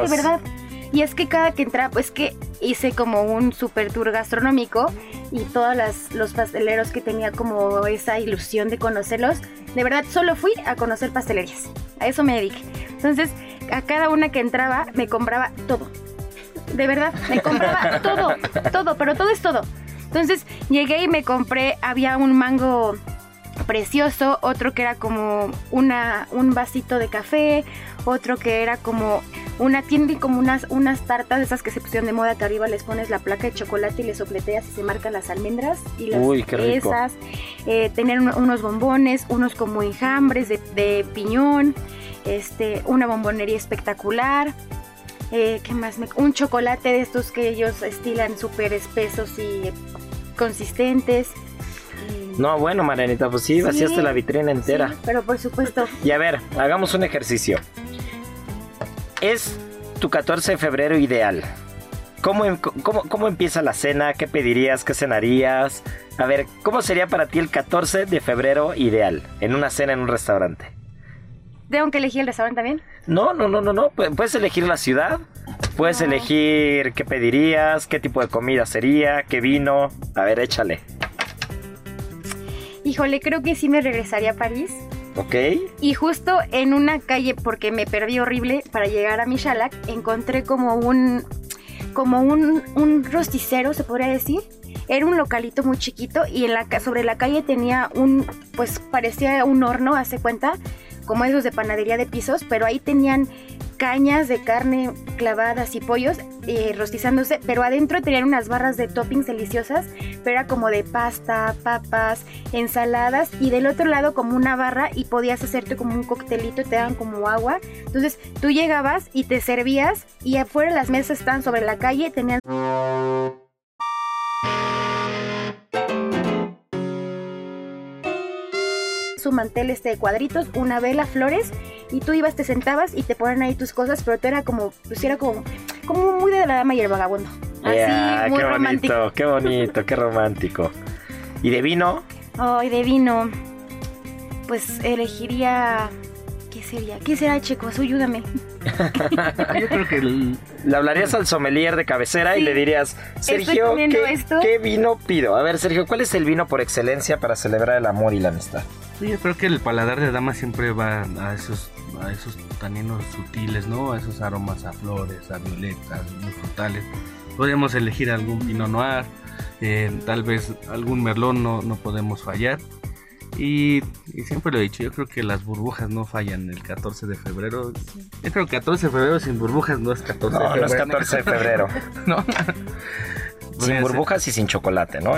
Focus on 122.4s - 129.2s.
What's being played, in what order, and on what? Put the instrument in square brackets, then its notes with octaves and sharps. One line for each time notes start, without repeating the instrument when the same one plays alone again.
[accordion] C3
[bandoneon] A#5 D6
[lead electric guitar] B2 G#3
[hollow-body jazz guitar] A4 C5 F#5 A#5
G3 A3 C5 D#5
F#2 F3 F#3 C4 E4
F3 A3 B3 D4 G#4
[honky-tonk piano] C#3 F#3
[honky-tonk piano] F4 F#4 D#5 [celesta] E7
[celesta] G4 [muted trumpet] F5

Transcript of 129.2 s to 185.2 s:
su mantel este de cuadritos, una vela, flores y tú ibas, te sentabas y te ponían ahí tus cosas, pero tú era como, pues como, como muy de la dama y el vagabundo. Yeah, Así, muy qué romántico. bonito, qué bonito, qué romántico. ¿Y de vino? Ay, de vino. Pues elegiría. ¿Qué sería? ¿Qué será, chicos? Ayúdame. Yo creo que el- Le hablarías al sommelier de cabecera y le dirías, Sergio, ¿qué, esto. qué vino pido? A ver, Sergio, ¿cuál es el vino por excelencia para celebrar el amor y la amistad? Sí, yo creo que el paladar de dama siempre va a esos, a esos taninos sutiles, ¿no? A esos aromas a flores, a violetas, muy frutales. Podríamos elegir algún Pinot Noir, eh, tal vez algún Merlot no, no podemos fallar. Y, y siempre lo he dicho, yo creo que las burbujas no fallan el 14 de febrero. Yo creo que 14 de febrero sin burbujas no es 14 de No, febrero. no es 14 de febrero. ¿No? sin burbujas y sin chocolate, ¿no?